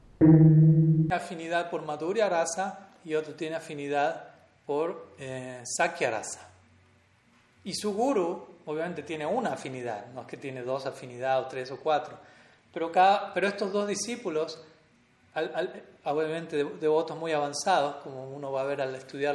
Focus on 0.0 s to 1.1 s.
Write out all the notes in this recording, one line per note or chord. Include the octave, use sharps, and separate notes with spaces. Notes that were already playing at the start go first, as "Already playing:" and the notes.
D#3 E3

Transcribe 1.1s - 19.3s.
afinidad por Madhurya Rasa y otro tiene afinidad por eh, Sakya Rasa. Y su guru, obviamente, tiene una afinidad, no es que tiene dos afinidades o tres o cuatro. Pero, cada, pero estos dos discípulos, obviamente devotos muy avanzados, como uno va a ver al estudiar